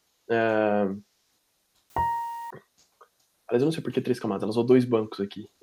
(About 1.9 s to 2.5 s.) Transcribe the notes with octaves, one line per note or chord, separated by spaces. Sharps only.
A#5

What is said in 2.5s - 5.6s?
Aliás, eu não sei por que três camadas, ela usou dois bancos aqui.